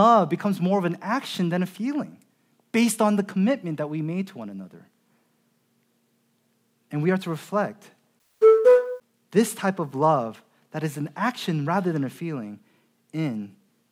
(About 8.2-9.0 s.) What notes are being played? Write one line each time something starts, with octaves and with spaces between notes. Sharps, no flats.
A4
B4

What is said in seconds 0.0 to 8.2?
love becomes more of an action than a feeling based on the commitment that we made to one another. And we are to reflect